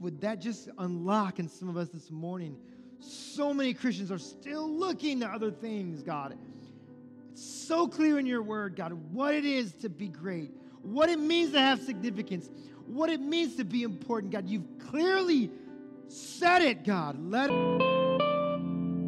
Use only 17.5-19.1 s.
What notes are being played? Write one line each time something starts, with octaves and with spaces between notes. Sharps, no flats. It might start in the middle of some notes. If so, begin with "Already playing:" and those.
Already playing: F2 D3 A3 B4
C5
D5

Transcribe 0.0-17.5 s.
would that just unlock in some of us this morning? So many Christians are still looking to other things, God. It's so clear in your word, God, what it is to be great, what it means to have significance, what it means to be important, God. You've clearly said it, God. Let